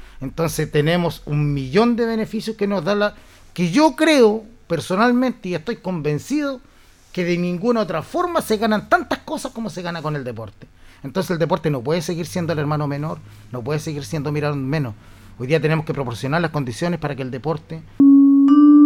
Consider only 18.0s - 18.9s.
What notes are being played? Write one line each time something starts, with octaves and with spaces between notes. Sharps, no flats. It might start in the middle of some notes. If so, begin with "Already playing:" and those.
Already playing: C#4
D4